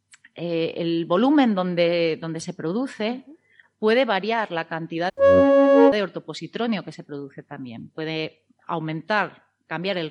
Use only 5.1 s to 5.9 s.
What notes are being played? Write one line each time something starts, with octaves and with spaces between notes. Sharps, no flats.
F#2 C#5
C#4
C#4
C#4
A#4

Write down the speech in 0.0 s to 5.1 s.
el volumen donde, donde se produce Puede variar la cantidad